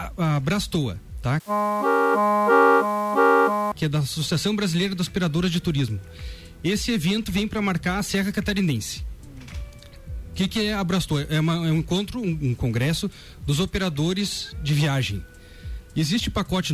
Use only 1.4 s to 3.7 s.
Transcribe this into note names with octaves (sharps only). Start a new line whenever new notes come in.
G#3
C#4 G4 A#4
G#3
C#4 G4 A#4
G#3
C#4 G4 A#4
G#3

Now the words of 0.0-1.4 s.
Abraço Toa, tá?